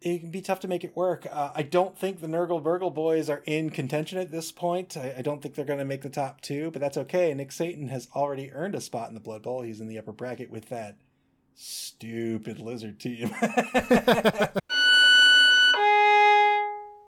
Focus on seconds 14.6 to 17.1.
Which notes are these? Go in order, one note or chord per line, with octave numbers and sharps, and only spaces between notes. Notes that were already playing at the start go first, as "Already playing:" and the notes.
F#6
G#4